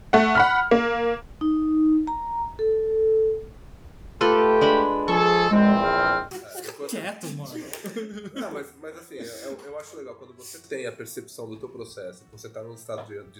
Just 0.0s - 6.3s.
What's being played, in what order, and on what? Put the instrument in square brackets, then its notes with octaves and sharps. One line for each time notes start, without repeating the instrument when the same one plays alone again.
[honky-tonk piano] A3 F#5
F#5 B5 F6
A#3
[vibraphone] D#4
A#5
A4
[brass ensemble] A3 G4 [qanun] F4 A4 B4
[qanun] G#3 D4 B5
[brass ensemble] F3 G#4 A4 [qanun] C#6
[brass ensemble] A#1 E2 C4 [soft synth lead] G#3
[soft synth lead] F6